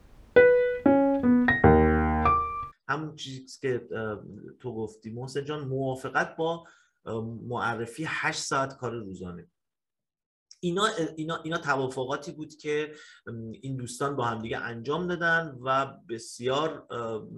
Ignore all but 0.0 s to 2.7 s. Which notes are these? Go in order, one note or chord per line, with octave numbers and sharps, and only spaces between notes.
B4
C#4
B3
A#6
D#2
D6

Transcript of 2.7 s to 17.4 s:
همون چیزی که تو گفتی محسن جان موافقت با معرفی 8 ساعت کار روزانه. اینا, اینا, اینا توافقاتی بود که این دوستان با همدیگه انجام دادن و بسیار